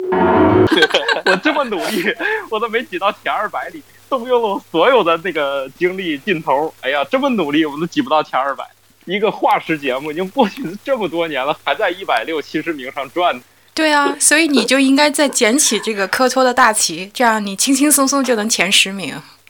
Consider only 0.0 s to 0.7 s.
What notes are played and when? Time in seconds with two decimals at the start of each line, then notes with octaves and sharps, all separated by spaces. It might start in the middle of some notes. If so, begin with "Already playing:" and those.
Already playing: F#4
0.12 F#2
0.20 F2
0.27 F#2
0.34 G#2
0.49 A#2